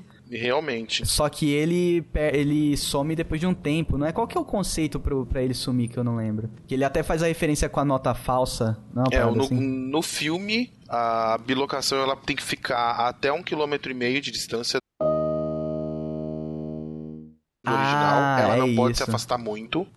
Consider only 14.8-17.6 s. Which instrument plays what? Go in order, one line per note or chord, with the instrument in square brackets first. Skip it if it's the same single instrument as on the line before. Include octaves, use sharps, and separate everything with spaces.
[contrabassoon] D#2 [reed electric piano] D#5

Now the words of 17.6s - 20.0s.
do Ah, original. Ela é não pode se isso. afastar muito.